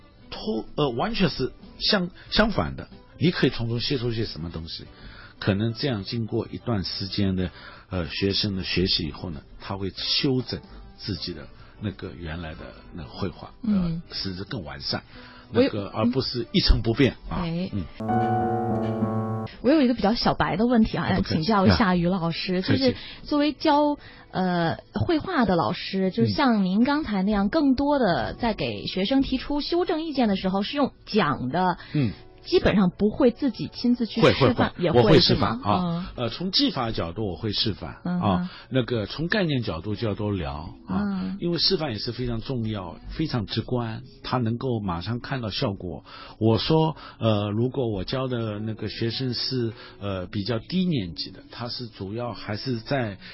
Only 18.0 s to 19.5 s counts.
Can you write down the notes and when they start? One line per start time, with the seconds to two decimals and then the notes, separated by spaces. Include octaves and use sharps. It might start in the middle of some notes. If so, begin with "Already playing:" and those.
Already playing: A2
18.09 A#2 F#5
18.40 A#2
18.70 A2
19.01 A2